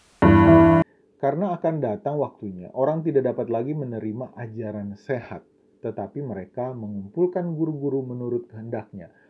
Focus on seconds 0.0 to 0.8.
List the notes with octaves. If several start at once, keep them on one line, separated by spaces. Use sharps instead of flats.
E2 G2
E3